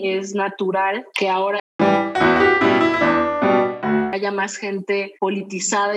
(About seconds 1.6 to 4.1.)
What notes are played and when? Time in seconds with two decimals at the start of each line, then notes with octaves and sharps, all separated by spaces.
1.79 E3 G3
2.15 F#4
2.20 E2 E4
2.36 F#4
2.40 G4
2.61 B2 G3 E4
2.81 E4
2.94 E4
3.01 E2 D4
3.42 B2 G3
3.83 D2 F#4